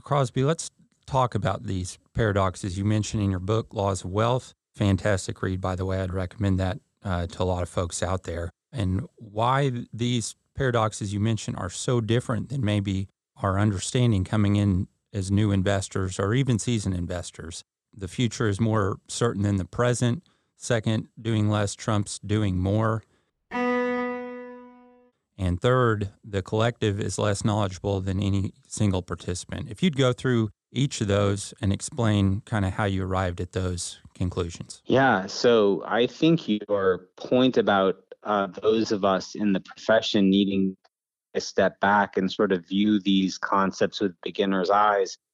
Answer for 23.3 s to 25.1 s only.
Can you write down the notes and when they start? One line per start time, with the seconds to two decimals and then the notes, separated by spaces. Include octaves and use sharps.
23.51 B3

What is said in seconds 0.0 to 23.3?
Crosby, let's talk about these paradoxes you mentioned in your book, Laws of Wealth. Fantastic read, by the way. I'd recommend that uh, to a lot of folks out there. And why these paradoxes you mentioned are so different than maybe our understanding coming in as new investors or even seasoned investors. The future is more certain than the present. Second, doing less trumps doing more.